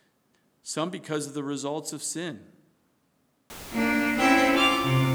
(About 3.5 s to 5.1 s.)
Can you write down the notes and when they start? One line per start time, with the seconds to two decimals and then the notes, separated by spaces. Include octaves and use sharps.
3.71 A#3 D4
4.18 C4 C#4 E4 E5 G5
4.54 F4 D6 F6
4.84 C3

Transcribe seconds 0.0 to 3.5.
some because of the results of sin.